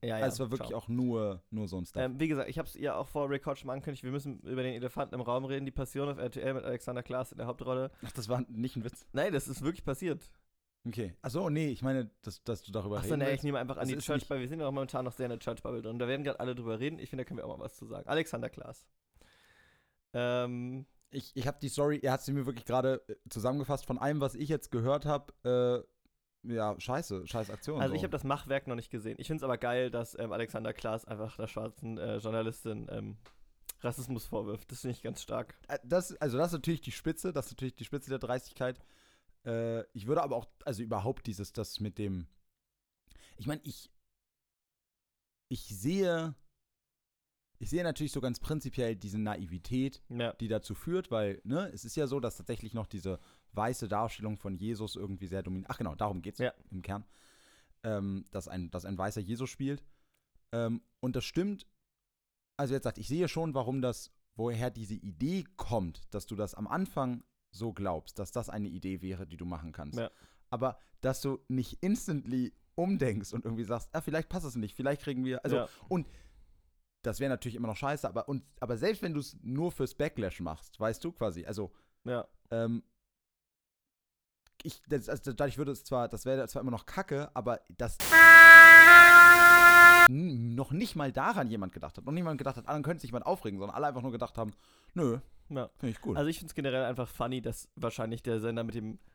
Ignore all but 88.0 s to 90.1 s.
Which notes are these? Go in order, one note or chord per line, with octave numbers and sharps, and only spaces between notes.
E4
F4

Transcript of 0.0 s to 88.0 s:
Ja, ja, also es war wirklich ciao. auch nur, nur so ein Stuff. Ähm, wie gesagt, ich habe es ihr auch vor Record schon mal angekündigt. Wir müssen über den Elefanten im Raum reden. Die Passion auf RTL mit Alexander Klaas in der Hauptrolle. Ach, das war nicht ein Witz. Nein, das ist wirklich passiert. Okay. Ach so, nee, ich meine, dass, dass du darüber Achso, reden nee, ich nehme einfach an Das die Church Bubble. Wir sind ja auch momentan noch sehr in der Church Bubble drin. Da werden gerade alle drüber reden. Ich finde, da können wir auch mal was zu sagen. Alexander Klaas. Ähm, Ich, ich habe die Story, er hat sie mir wirklich gerade äh, zusammengefasst von allem, was ich jetzt gehört habe. Äh, ja, scheiße, scheiß Aktion. also so. ich habe das Machwerk noch nicht gesehen. Ich finde es aber geil, dass ähm, Alexander Klaas einfach der schwarzen äh, Journalistin ähm, Rassismus vorwirft. Das finde ich ganz stark. Äh, das, also das ist natürlich die Spitze, das ist natürlich die Spitze der Dreistigkeit. Äh, ich würde aber auch, also überhaupt dieses, das mit dem, ich meine, ich, ich sehe, ich sehe natürlich so ganz prinzipiell diese Naivität, Ja. die dazu führt, weil, ne, es ist ja so, dass tatsächlich noch diese weiße Darstellung von Jesus irgendwie sehr dominiert. Ach genau, darum geht's Ja. im Kern. Ähm, dass, ein, dass ein weißer Jesus spielt. Ähm, und das stimmt. Also jetzt sagt, ich sehe schon, warum das, woher diese Idee kommt, dass du das am Anfang so glaubst, dass das eine Idee wäre, die du machen kannst. Ja. Aber dass du nicht instantly umdenkst und irgendwie sagst, ah, vielleicht passt es nicht, vielleicht kriegen wir. Also, Ja. und das wäre natürlich immer noch scheiße, aber, und, aber selbst wenn du es nur fürs Backlash machst, weißt du quasi, also, Ja. ähm, ich, das, also dadurch würde es zwar, das wäre zwar immer noch kacke, aber dass